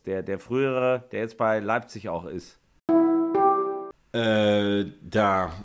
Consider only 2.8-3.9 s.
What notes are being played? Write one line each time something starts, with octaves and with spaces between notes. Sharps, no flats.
E4
G4